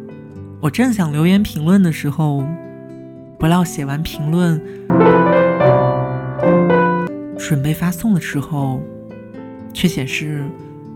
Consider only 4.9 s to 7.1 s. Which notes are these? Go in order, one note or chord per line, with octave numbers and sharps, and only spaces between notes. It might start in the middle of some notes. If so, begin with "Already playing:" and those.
Already playing: F2 C3 E3
A4
B4
D5
C5
C2 B2 D5
D5
F2 D3 F3 C5
B4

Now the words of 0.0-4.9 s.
我正想留言评论的时候，不料写完评论。